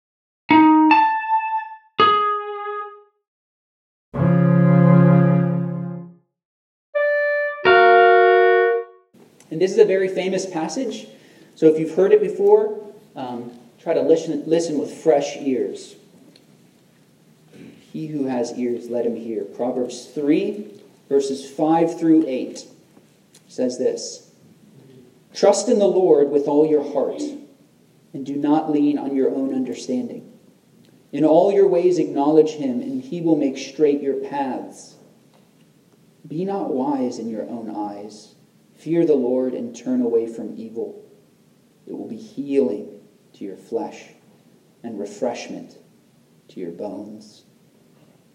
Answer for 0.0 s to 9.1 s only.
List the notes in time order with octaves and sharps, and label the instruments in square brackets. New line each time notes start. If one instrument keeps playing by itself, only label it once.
[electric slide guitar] D#4
A5
G#4
[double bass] C#3 F3
[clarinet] D5
[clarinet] F#4 [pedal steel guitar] A#4 F5